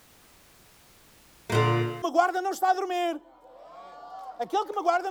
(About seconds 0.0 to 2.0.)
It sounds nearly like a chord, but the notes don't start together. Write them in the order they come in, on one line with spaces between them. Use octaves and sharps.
A#3 A#2 D3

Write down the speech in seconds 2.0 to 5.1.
me guarda não está a dormir. Aquele que me guarda